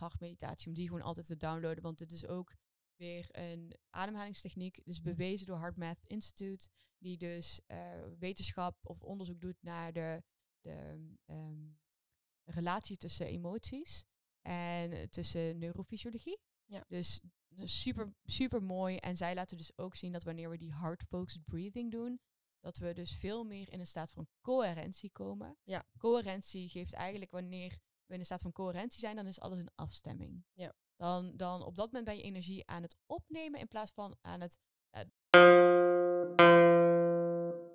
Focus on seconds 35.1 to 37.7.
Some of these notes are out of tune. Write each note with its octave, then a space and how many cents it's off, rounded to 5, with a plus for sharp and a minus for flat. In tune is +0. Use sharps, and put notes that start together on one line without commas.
F3 +15
F3 -35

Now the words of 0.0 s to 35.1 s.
hartmeditatie, om die gewoon altijd te downloaden. Want dit is ook weer een ademhalingstechniek. Dus bewezen door HeartMath Institute. Die dus eh, wetenschap of onderzoek doet naar de, de ehm, relatie tussen emoties en eh, tussen neurofysiologie. Ja. Dus, dus super, super mooi. En zij laten dus ook zien dat wanneer we die hard-focused breathing doen, dat we dus veel meer in een staat van coherentie komen. Ja. Coherentie geeft eigenlijk wanneer we in een staat van coherentie zijn, dan is alles in afstemming. Ja. Dan, dan op dat moment ben je energie aan het opnemen in plaats van aan het, eh,